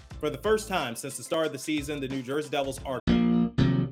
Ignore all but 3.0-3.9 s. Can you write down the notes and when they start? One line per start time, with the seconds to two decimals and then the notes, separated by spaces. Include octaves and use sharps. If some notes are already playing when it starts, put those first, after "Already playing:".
3.07 A#1 A#3
3.58 A#1 C3 D#3 F#3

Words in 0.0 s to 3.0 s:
for the first time since the start of the season, the New Jersey Devils are